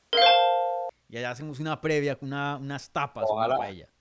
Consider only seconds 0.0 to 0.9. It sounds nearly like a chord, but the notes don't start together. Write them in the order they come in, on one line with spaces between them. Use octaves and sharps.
A#4 F5 C5 A5